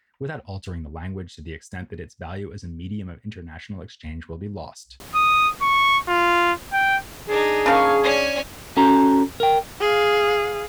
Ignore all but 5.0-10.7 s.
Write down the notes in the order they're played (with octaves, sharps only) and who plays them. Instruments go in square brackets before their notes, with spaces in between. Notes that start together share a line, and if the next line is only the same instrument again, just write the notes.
[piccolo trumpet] D#6
C#6
F4
G5
[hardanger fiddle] D4 D#4 [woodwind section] G#4
[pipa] C#3 F3 A#3 [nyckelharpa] F5 C#6
[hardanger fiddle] C#4 G#5 [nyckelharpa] D5
[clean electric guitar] C#4 F#4 A4 A#5
A#4 G5
[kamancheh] G#4 F5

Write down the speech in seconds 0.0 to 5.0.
without altering the language to the extent that its value as a medium of international exchange will be lost.